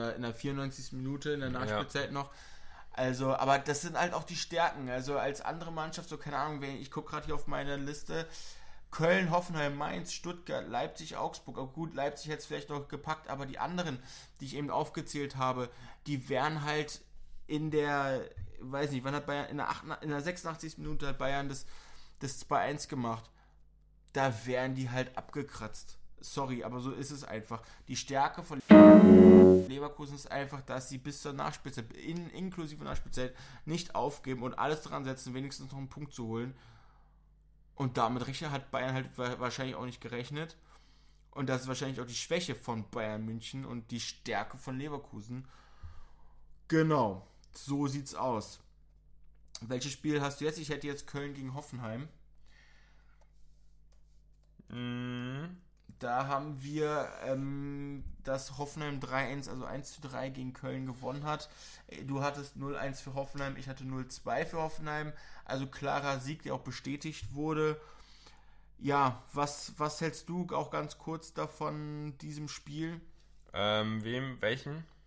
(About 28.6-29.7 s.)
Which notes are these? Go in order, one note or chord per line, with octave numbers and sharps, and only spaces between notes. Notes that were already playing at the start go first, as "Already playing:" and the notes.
F#3 G#3 A3 D#4
F#2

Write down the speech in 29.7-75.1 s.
Leverkusen ist einfach, dass sie bis zur Nachspielzeit, in, inklusive Nachspielzeit, nicht aufgeben und alles dran setzen, wenigstens noch einen Punkt zu holen. Und damit rechnet hat Bayern halt wa- wahrscheinlich auch nicht gerechnet. Und das ist wahrscheinlich auch die Schwäche von Bayern München und die Stärke von Leverkusen. Genau, so sieht's aus. Welches Spiel hast du jetzt? Ich hätte jetzt Köln gegen Hoffenheim. mh, Da haben wir, ähm, dass Hoffenheim 3-1, also 1 zu 3 gegen Köln gewonnen hat. Äh, Du hattest 0-1 für Hoffenheim, ich hatte 0-2 für Hoffenheim. Also klarer Sieg, der auch bestätigt wurde. Ja, was, was hältst du auch ganz kurz davon, diesem Spiel? ähm, wem, welchen?